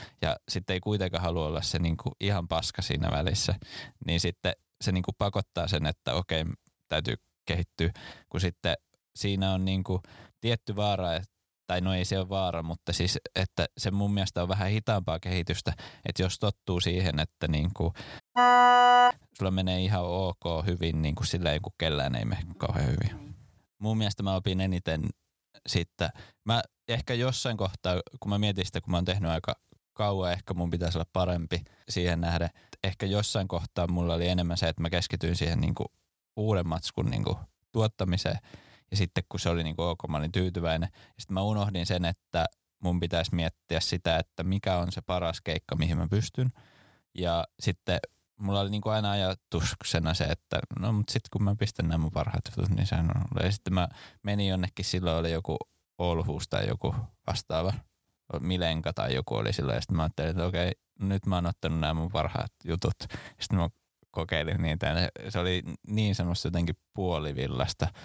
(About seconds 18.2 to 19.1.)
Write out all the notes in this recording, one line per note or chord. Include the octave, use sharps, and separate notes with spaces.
B3 B5